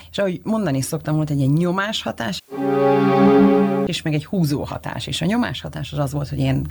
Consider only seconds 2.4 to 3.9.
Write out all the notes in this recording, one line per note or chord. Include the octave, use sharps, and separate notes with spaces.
C#3 G3 C#4 G4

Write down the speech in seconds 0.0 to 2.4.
és ahogy mondani szoktam, volt egy ilyen nyomáshatás